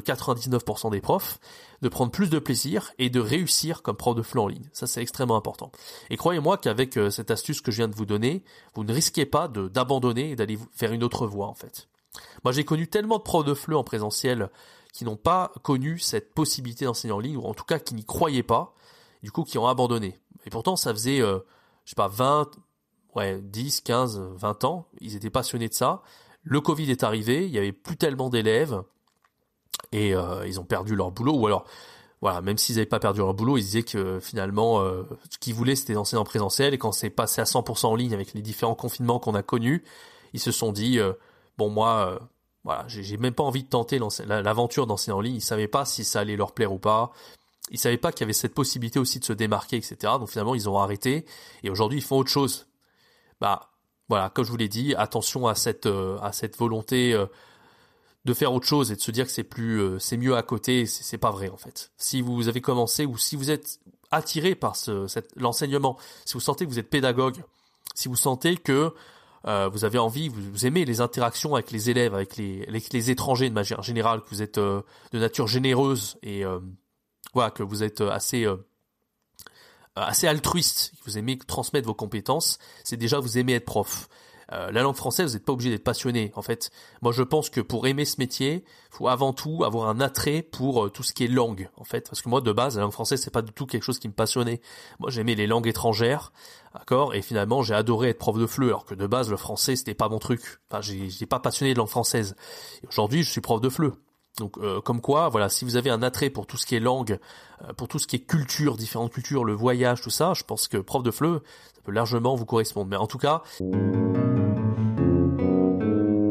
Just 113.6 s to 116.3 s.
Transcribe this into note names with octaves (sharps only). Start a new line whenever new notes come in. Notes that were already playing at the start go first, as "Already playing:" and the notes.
Already playing: F#2
G#2
A2
B2
G#2
A2
A2
F2 C#3
F#2 B3
G#2 A3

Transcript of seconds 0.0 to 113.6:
99% des profs, de prendre plus de plaisir et de réussir comme prof de FLE en ligne. Ça, c'est extrêmement important. Et croyez-moi qu'avec euh, cette astuce que je viens de vous donner, vous ne risquez pas d'abandonner et d'aller faire une autre voie, en fait. Moi, j'ai connu tellement de profs de FLE en présentiel qui n'ont pas connu cette possibilité d'enseigner en ligne, ou en tout cas qui n'y croyaient pas, du coup qui ont abandonné. Et pourtant, ça faisait, euh, je sais pas, 20, ouais, 10, 15, 20 ans, ils étaient passionnés de ça, le Covid est arrivé, il y avait plus tellement d'élèves et euh, ils ont perdu leur boulot ou alors voilà, même s'ils n'avaient pas perdu leur boulot, ils disaient que finalement euh, ce qu'ils voulaient c'était d'enseigner en présentiel et quand c'est passé à 100% en ligne avec les différents confinements qu'on a connus, ils se sont dit euh, bon moi voilà, j'ai même pas envie de tenter l'aventure d'enseigner en ligne, ils savaient pas si ça allait leur plaire ou pas. Ils savaient pas qu'il y avait cette possibilité aussi de se démarquer, etc. Donc finalement, ils ont arrêté. Et aujourd'hui, ils font autre chose. Bah, voilà, comme je vous l'ai dit, attention à cette euh, à cette volonté euh, de faire autre chose et de se dire que c'est plus euh, c'est mieux à côté, c'est pas vrai en fait. Si vous avez commencé ou si vous êtes attiré par ce l'enseignement, si vous sentez que vous êtes pédagogue, si vous sentez que vous avez envie, vous, aimez les interactions avec les élèves, avec les, les, étrangers de manière générale, que vous êtes de nature généreuse et voilà que vous êtes assez assez altruiste, vous aimez transmettre vos compétences, c'est déjà vous aimez être prof. Euh, la langue française, vous n'êtes pas obligé d'être passionné. En fait, moi je pense que pour aimer ce métier, faut avant tout avoir un attrait pour euh, tout ce qui est langue. En fait, parce que moi de base, la langue française c'est pas du tout quelque chose qui me passionnait. Moi j'aimais les langues étrangères, d'accord, et finalement j'ai adoré être prof de fleu, alors que de base le français c'était pas mon truc. Enfin, j'ai pas passionné de langue française. Et aujourd'hui, je suis prof de fleu. Donc euh, comme quoi, voilà, si vous avez un attrait pour tout ce qui est langue, euh, pour tout ce qui est culture, différentes cultures, le voyage, tout ça, je pense que prof de FLE, ça peut largement vous correspondre. Mais en tout cas,